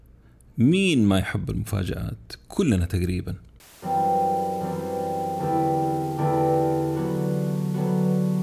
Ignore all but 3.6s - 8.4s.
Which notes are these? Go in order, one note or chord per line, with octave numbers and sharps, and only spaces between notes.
F#2 E3 G3 C4
F#2 E3 G3 C4
E2 D3 A3 E4 G4
E2 D3 A3 E4 G4
D3 F#3 B3 F#4
D3 F#3 B3 F#4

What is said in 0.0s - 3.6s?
مين ما يحب المفاجآت؟ كلنا تقريبا.